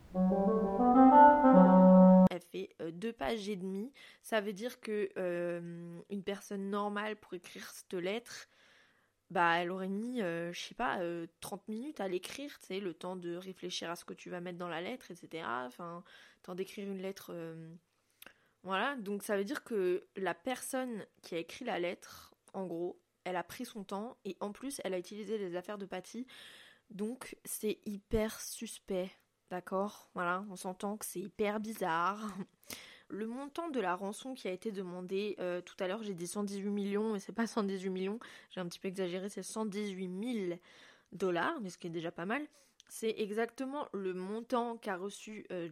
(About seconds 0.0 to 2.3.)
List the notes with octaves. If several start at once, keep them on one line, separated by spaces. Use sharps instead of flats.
F#3
G3
A3
G3
B3
C4
D4
C4
F#3
F#3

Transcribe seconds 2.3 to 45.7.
elle fait euh, deux pages et demie. Ça veut dire que une personne normale pour écrire cette lettre, bah elle aurait mis, euh, je sais pas, 30 euh, minutes à l'écrire, tu sais, le temps de réfléchir à ce que tu vas mettre dans la lettre, etc. Enfin, temps d'écrire une lettre. Euh, voilà, donc ça veut dire que la personne qui a écrit la lettre, en gros, elle a pris son temps et en plus elle a utilisé les affaires de Patty. Donc c'est hyper suspect, d'accord Voilà, on s'entend que c'est hyper bizarre. Le montant de la rançon qui a été demandé, euh, tout à l'heure j'ai dit 118 millions, mais c'est pas 118 millions, j'ai un petit peu exagéré, c'est 118 000 dollars, mais ce qui est déjà pas mal. C'est exactement le montant qu'a reçu euh,